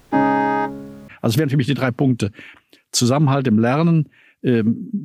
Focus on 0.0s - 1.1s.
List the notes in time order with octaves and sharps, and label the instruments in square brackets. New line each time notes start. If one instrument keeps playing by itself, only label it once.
[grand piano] C#3 G#3 C#4 [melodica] D#4 G#4